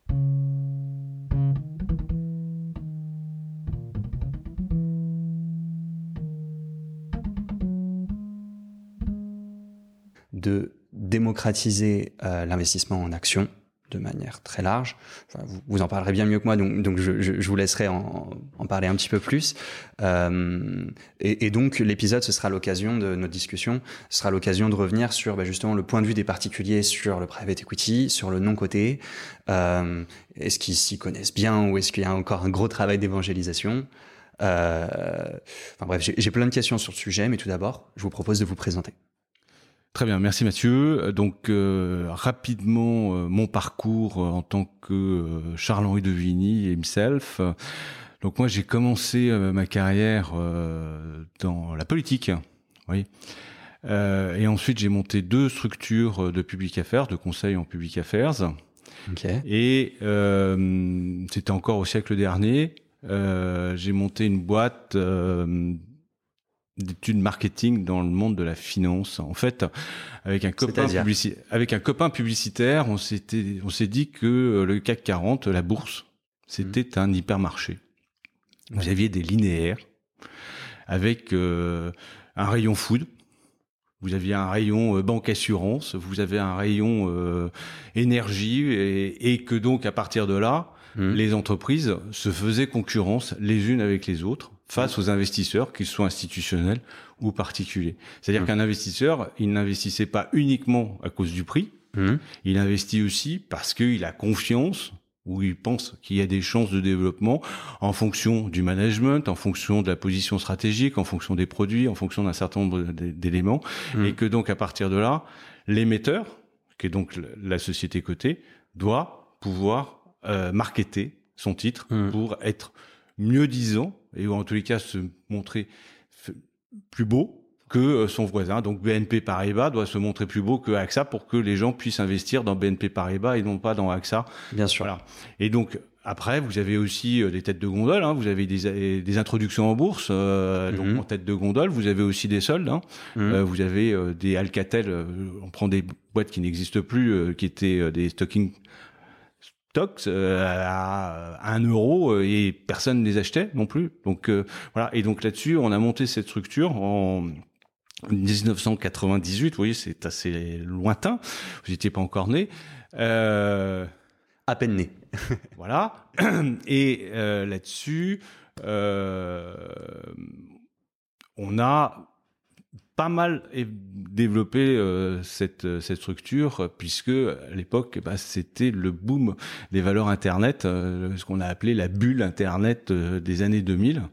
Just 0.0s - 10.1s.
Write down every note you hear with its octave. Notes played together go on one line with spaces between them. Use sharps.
C#3
C#3
D#3
F#3
E3
D#3
E3
D#3
G#2
A#2
G#2
A#2
B2
C#3
D#3
E3
F#3
E3
D#3
A#3
G#3
G#3
G#3
F#3
G#3
A#3
G#3